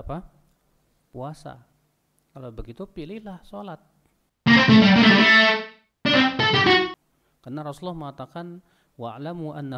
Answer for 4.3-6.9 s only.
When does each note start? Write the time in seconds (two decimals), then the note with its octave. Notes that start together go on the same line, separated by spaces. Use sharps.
4.47 A#3
4.57 C4
4.69 A3
4.82 G3
4.96 A#3
5.03 A3
5.11 G3
5.18 A3
6.06 D4
6.14 C4
6.40 A4
6.54 G4
6.67 F#4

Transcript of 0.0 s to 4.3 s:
apa? puasa. Kalau begitu pilihlah sholat.